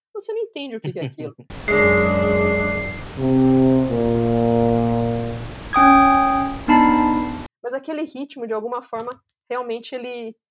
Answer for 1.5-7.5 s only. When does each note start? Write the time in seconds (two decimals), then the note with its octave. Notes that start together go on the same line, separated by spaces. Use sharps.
1.68 F#2 G#3 D4 G#4 C7
3.19 C3
3.90 A#2
5.73 C#4 G5 D#6 G#6
6.68 B3 D4 D#4 A5 B5 C7